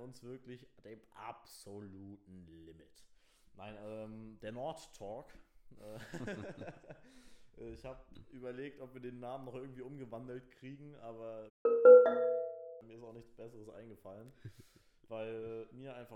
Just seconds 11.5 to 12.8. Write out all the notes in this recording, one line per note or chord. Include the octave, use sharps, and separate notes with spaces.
A#4
B4
E5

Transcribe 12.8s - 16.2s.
mir ist auch nichts Besseres eingefallen. Weil mir einfach